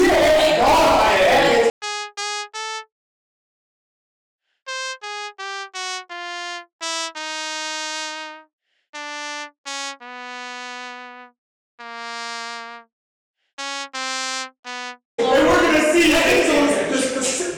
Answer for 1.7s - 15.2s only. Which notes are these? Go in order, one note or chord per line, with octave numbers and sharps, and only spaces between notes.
G#4
G#4
A4
C5
G#4
G4
F#4
F4
E4
D#4
D4
C#4
B3
A#3
C#4
C4
B3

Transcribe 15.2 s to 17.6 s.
and we're gonna see that it's on the, speci-